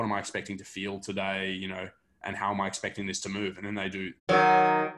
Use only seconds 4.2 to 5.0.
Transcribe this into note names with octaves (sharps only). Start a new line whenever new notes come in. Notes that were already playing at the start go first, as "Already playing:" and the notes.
D#3 F#3